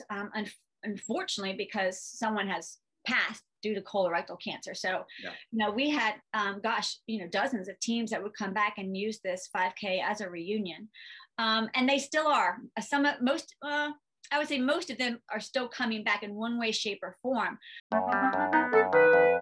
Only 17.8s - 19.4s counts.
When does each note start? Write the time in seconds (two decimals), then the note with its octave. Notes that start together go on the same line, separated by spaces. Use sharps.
17.92 F#2 A3
18.07 B3
18.12 G3
18.22 C4
18.33 F#2 D4
18.52 B3 D#4
18.73 F#2 A4
18.93 D#3 B4
19.13 F2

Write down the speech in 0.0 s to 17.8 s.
Um, un- unfortunately, because someone has passed due to colorectal cancer. So, yeah. you know, we had, um, gosh, you know, dozens of teams that would come back and use this 5K as a reunion. Um, and they still are. Some, of most, uh, I would say most of them are still coming back in one way, shape, or form.